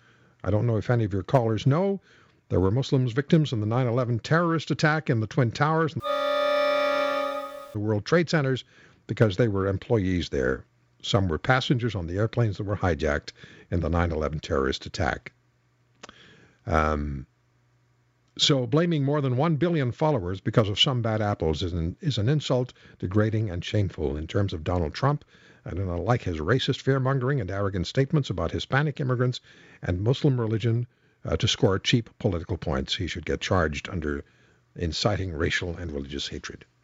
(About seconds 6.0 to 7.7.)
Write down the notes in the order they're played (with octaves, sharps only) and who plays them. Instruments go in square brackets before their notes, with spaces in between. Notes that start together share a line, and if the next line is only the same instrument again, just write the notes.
[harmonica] C#4 D5 D#6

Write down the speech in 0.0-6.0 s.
I don't know if any of your callers know. There were Muslims victims in the 9 11 terrorist attack in the Twin Towers and